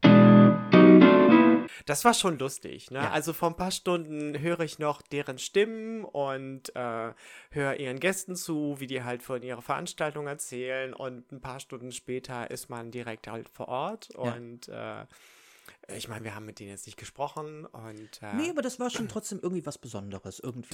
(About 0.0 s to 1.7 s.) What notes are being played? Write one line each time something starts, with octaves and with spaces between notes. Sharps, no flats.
B2 E3 G#3 D4
F#3 B3 D#4 F#4 G4
A3 C4 D4 F4 F#4
A#3 B3 E4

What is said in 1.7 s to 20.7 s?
das war schon lustig, ne? Ja. Also vor ein paar Stunden höre ich noch deren Stimmen und äh, höre ihren Gästen zu, wie die halt von ihrer Veranstaltung erzählen. Und ein paar Stunden später ist man direkt halt vor Ort. Ja. Und äh, ich meine, wir haben mit denen jetzt nicht gesprochen. Und äh, Nee, aber das war schon trotzdem irgendwie was Besonderes irgendwie.